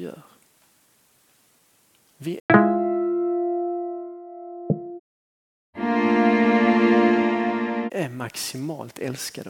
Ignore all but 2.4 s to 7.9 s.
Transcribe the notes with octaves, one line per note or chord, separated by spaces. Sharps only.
G#3 E4 F4 E5
A3 A#3 D4 F4